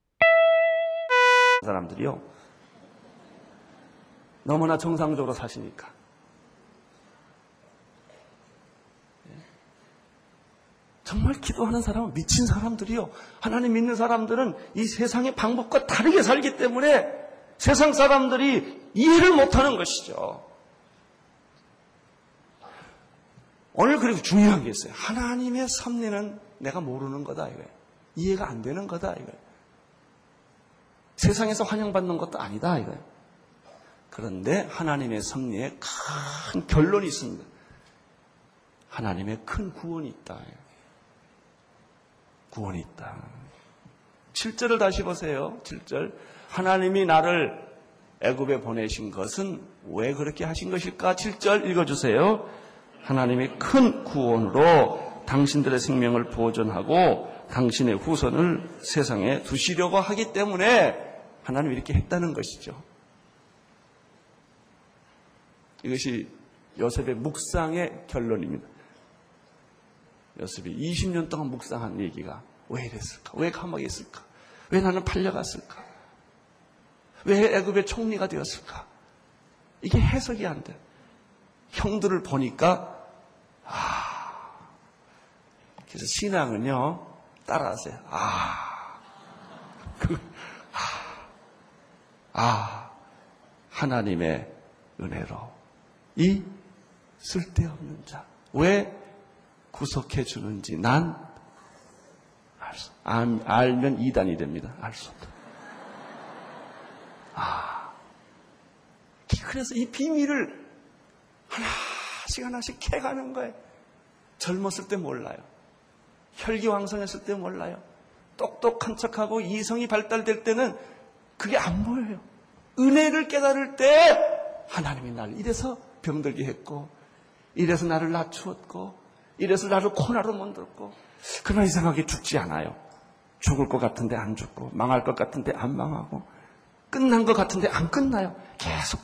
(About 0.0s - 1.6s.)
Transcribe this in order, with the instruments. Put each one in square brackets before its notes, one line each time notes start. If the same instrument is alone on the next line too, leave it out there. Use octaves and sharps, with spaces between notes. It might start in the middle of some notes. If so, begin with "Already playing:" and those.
[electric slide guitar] E5
[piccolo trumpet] B4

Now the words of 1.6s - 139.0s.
사람들이요. 너무나 정상적으로 사시니까. 정말 기도하는 사람은 미친 사람들이요. 하나님 믿는 사람들은 이 세상의 방법과 다르게 살기 때문에 세상 사람들이 이해를 못하는 것이죠. 오늘 그리고 중요한 게 있어요. 하나님의 섭리는 내가 모르는 거다 이거예요. 이해가 안 되는 거다 이거예요. 세상에서 환영받는 것도 아니다 이거예요. 그런데 하나님의 섭리에 큰 결론이 있습니다. 하나님의 큰 구원이 있다. 구원이 있다. 7절을 다시 보세요. 7절. 하나님이 나를 애굽에 보내신 것은 왜 그렇게 하신 것일까? 7절 읽어주세요. 하나님이 큰 구원으로 당신들의 생명을 보존하고 당신의 후손을 세상에 두시려고 하기 때문에 하나님이 이렇게 했다는 것이죠. 이것이 요셉의 묵상의 결론입니다. 요셉이 20년 동안 묵상한 얘기가 왜 이랬을까? 왜 감옥에 있을까? 왜 나는 팔려갔을까? 왜 애굽의 총리가 되었을까? 이게 해석이 안 돼. 형들을 보니까 아 그래서 신앙은요 따라하세요. 아, 그, 아, 아 하나님의 은혜로 이 쓸데없는 자. 왜 구속해 주는지 난알 수, 알면 이단이 됩니다. 알수 없다. 아. 그래서 이 비밀을 하나씩 하나씩 캐가는 거예요. 젊었을 때 몰라요. 혈기왕성했을 때 몰라요. 똑똑한 척하고 이성이 발달될 때는 그게 안 보여요. 은혜를 깨달을 때 하나님이 나를 이래서 병들게 했고, 이래서 나를 낮추었고, 이래서 나를 코나로 만들었고, 그러나 이상하게 죽지 않아요. 죽을 것 같은데 안 죽고, 망할 것 같은데 안 망하고, 끝난 것 같은데 안 끝나요. 계속